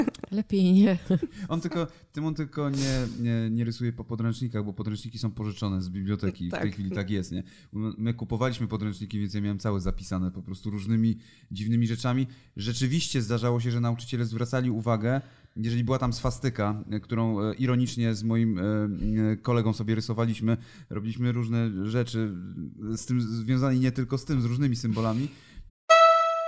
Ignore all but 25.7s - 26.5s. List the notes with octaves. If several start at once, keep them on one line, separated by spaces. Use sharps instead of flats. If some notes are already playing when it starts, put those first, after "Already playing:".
E5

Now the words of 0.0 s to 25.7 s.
Lepiej nie. On tylko, Tymon tylko nie, nie, nie rysuje po podręcznikach, bo podręczniki są pożyczone z biblioteki. Tak. W tej chwili tak jest, nie? My kupowaliśmy podręczniki, więc ja miałem całe zapisane po prostu różnymi dziwnymi rzeczami. Rzeczywiście zdarzało się, że nauczyciele zwracali uwagę, jeżeli była tam swastyka, którą e, ironicznie z moim e, e, kolegą sobie rysowaliśmy, robiliśmy różne rzeczy z tym związane nie tylko z tym, z różnymi symbolami,